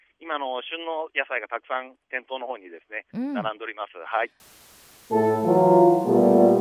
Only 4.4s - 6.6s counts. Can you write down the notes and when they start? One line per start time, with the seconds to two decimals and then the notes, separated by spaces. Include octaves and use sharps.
5.10 A2 A3 A4
5.44 E3 F#3 F4
6.04 A#2 G3 A3 B3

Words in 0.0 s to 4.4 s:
今の旬の野菜がたくさん店頭の方にですね、うん。並んでおります。はい。